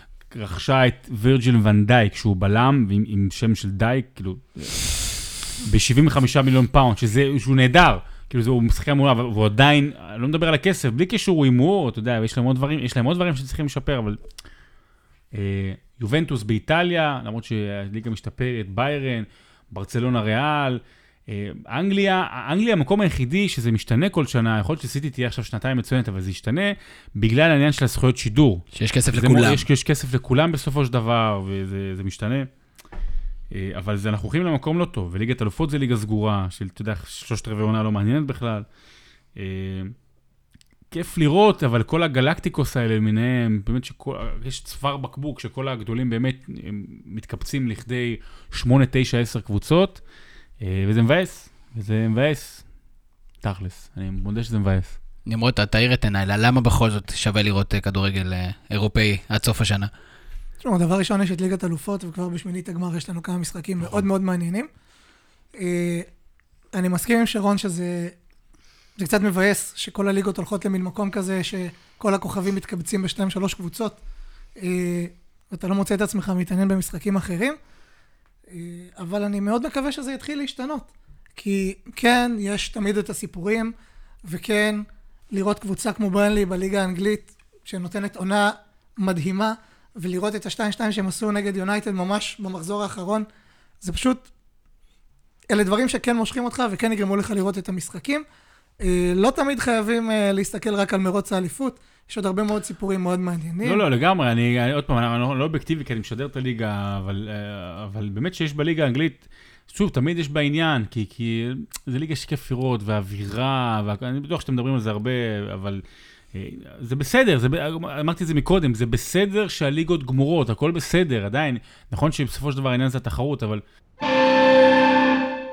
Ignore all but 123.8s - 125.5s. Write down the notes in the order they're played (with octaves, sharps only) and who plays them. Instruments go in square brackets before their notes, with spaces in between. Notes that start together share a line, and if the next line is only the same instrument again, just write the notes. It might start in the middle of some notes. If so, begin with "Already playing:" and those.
[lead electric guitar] C4 D4 [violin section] C5 A5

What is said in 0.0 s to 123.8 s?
רכשה את וירג'יל ון דייק, שהוא בלם, ועם עם שם של דייק, כאילו, ב-75 מיליון פאונד, שזה, שהוא נהדר. כאילו, זה, הוא מעולה, אבל הוא עדיין, אני לא מדבר על הכסף, בלי קשר הוא הימור, אתה יודע, יש להם עוד דברים, יש להם עוד דברים שצריכים לשפר, אבל... אה, יובנטוס באיטליה, למרות שהליגה משתפרת, ביירן, ברצלונה ריאל, אנגליה, אנגליה המקום היחידי שזה משתנה כל שנה, יכול להיות שסיטי תהיה עכשיו שנתיים מצוינת, אבל זה ישתנה בגלל העניין של הזכויות שידור. שיש כסף לכולם. מ- יש, יש כסף לכולם בסופו של דבר, וזה זה משתנה. אה, אבל זה, אנחנו הולכים למקום לא טוב, וליגת אלופות זה ליגה סגורה, של, אתה יודע, שלושת רבעי עונה לא מעניינת בכלל. אה, כיף לראות, אבל כל הגלקטיקוס האלה למיניהם, באמת שכל, יש צוואר בקבוק שכל הגדולים באמת מתקבצים לכדי 8, 9, 10 קבוצות, אה, וזה מבאס, וזה מבאס, תכלס, אני מודה שזה מבאס. נמרוד, תאיר את עיניי, למה בכל זאת שווה לראות אה, כדורגל אה, אירופאי עד סוף השנה? תשמעו, דבר ראשון, יש את ליגת אלופות, וכבר בשמינית הגמר יש לנו כמה משחקים מאוד מאוד מעניינים. אה, אני מסכים עם שרון שזה זה קצת מבאס שכל הליגות הולכות למין מקום כזה, שכל הכוכבים מתקבצים בשתיים, שלוש קבוצות, אה, ואתה לא מוצא את עצמך מתעניין במשחקים אחרים. אה, אבל אני מאוד מקווה שזה יתחיל להשתנות. כי כן, יש תמיד את הסיפורים, וכן, לראות קבוצה כמו ברנלי בליגה האנגלית, שנותנת עונה מדהימה, ולראות את השתיים-שתיים שהם עשו נגד יונייטד ממש במחזור האחרון, זה פשוט, אלה דברים שכן מושכים אותך וכן יגרמו לך לראות את המשחקים. אה, לא תמיד חייבים אה, להסתכל רק על מרוץ האליפות, יש עוד הרבה מאוד סיפורים מאוד מעניינים. לא, לא, לגמרי, אני, אני עוד פעם, אני לא, לא אובייקטיבי כי אני משדר את הליגה, אבל, אה, אבל באמת שיש בליגה האנגלית, שוב, תמיד יש בה עניין, כי, כי זה ליגה של כיף לראות, והאווירה, ואני בטוח שאתם מדברים על זה הרבה, אבל זה בסדר, זה, אמרתי את זה מקודם, זה בסדר שהליגות גמורות, הכל בסדר, עדיין, נכון שבסופו של דבר העניין זה התחרות, אבל